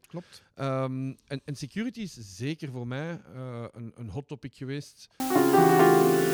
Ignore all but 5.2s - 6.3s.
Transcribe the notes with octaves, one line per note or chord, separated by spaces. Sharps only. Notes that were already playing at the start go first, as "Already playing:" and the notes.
Already playing: C4
F#4
C#3 F4
G4
E3 F#4
F#4
A3 F4 G4
C4